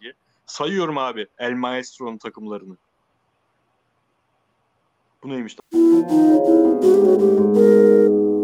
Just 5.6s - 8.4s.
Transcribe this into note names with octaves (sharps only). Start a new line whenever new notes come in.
B2 E4
F3
D#3 D#4
C#3
C3 E4
B2
G#2 F#4
G4
A2 F#4
G#2 G4
G#2
B2 A#4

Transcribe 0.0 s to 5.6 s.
diye. Sayıyorum abi El Maestro'nun takımlarını. Bu neymiş